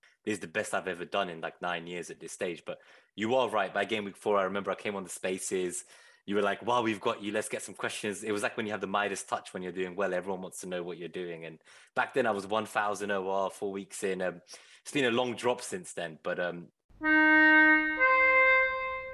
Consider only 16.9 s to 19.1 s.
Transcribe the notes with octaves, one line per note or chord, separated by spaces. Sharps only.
D#4
C5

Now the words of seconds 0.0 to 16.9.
this is the best I've ever done in like nine years at this stage. But you are right. By game week four, I remember I came on the spaces. You were like, "Wow, we've got you. Let's get some questions." It was like when you have the Midas touch when you're doing well. Everyone wants to know what you're doing. And back then, I was one thousand OR four weeks in. Um, it's been a long drop since then, but um,